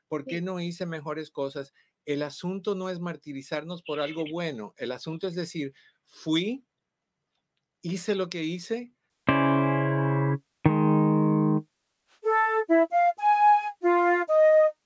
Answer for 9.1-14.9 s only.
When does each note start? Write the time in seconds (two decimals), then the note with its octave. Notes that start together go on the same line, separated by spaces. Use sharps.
9.29 C#3 C#4 E4 C5 D5
10.66 D#3 G#3
12.24 A4
12.68 E4
12.92 F5
13.18 G#5
13.82 F4
14.28 D#5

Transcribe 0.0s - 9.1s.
¿Por qué no hice mejores cosas? El asunto no es martirizarnos por algo bueno. El asunto es decir, fui, hice lo que hice,